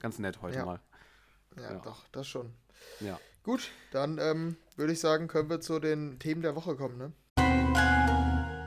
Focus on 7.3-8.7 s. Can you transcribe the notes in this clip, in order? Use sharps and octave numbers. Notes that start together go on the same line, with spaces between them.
D#2 B2 C4 F#4 C5 B5
F5 F#5 G#5
A#4